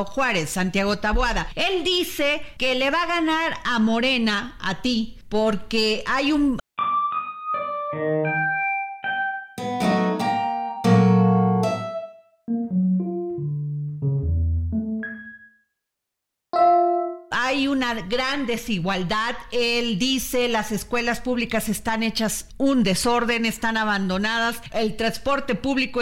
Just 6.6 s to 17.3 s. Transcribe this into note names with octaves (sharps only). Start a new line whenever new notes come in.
D6
D#6
D5
D#3
G5
G5
B3
F#3 A3 D#4 F#4
A#3 G5 A#5
A#2 F#3 A#3 F#4 A4
E5
A#3
F#3
F4
D3
C#3
E2
A3
G#6
F4 E5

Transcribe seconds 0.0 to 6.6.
Juárez, Santiago Tabuada. Él dice que le va a ganar a Morena, a ti, porque hay un